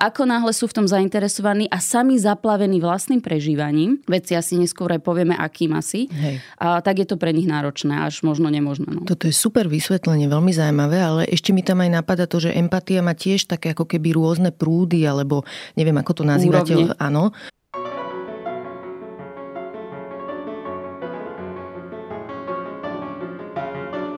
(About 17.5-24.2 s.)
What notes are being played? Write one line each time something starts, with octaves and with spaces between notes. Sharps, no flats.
B2 C#5 C#6
D5 D6
C#4
B4 B5
F#3
A3
B2 F4 F5
C#4
F#3
A3
C#3
C#4
F#3 F4 F5
A3
C#3
C#4
C#5
F#3 D4 D5
A3
F#2 C#4 C#5
C#4
F3 B3 B4
G#3 G#4
A3
F4
F#2
C#4
F3
A3
A2 G#3 G#4
C#4
F3 C#4 C#5
G#3
A2 D4 D5
C#4
F3
G#3
C#3 F4 F5
C#3
F#3 D4 D5